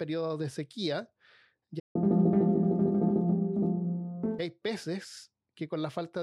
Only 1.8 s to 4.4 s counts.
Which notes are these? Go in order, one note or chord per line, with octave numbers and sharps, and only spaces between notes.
F3
G3
F3
G3
F3
G3
F3
G3
F3
G3
F3
G3
F3
G3
F3
G3
F3
G3
G3
F3
A3